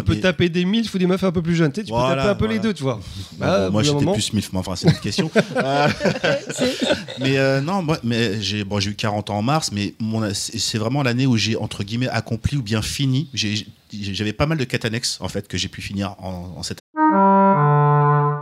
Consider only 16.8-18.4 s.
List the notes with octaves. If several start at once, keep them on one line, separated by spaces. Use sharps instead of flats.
D#4
G3
D3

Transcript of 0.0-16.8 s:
Tu peux mais- taper des milfs ou des meufs un peu plus jeunes. Tu sais, tu peux taper un peu voilà. les deux, tu vois. Bah, bon, moi, j'étais plus MILF, mais enfin, c'est une question. Euh, mais euh, non, moi, mais j'ai bon, j'ai eu 40 ans en mars, mais c'est vraiment l'année où j'ai, entre guillemets, accompli ou bien fini. J'avais pas mal de quêtes annexes en fait que j'ai pu finir en, en cette